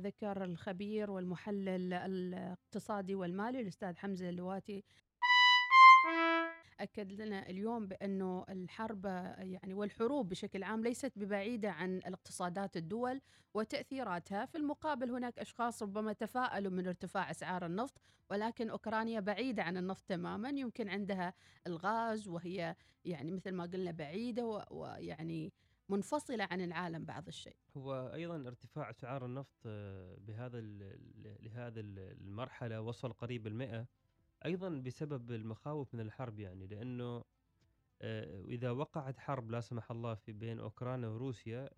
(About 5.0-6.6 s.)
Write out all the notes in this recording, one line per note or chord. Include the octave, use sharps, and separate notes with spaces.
B5
C6
E4